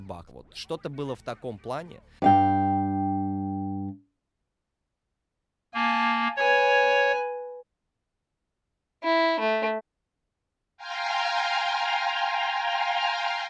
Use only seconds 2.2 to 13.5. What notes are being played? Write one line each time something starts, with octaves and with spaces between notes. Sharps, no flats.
G2 F5 G5
A#3 G#5 A5
B4 C#5 G#5
E4
A3
F5 G5 G#5 A#5 C6 F6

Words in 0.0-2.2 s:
баг. Вот что-то было в таком плане,